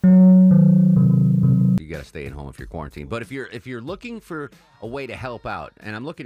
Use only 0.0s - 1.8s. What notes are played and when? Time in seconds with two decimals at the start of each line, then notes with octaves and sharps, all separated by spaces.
0.04 F#3
0.51 D#3
0.96 C3
1.43 C3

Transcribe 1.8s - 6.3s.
you got to stay at home if you're quarantined. But if you're if you're looking for a way to help out, and I'm looking